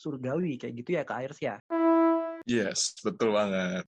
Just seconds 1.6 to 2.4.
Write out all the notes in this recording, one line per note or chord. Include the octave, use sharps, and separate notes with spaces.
E4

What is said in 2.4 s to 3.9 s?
Yes, betul banget.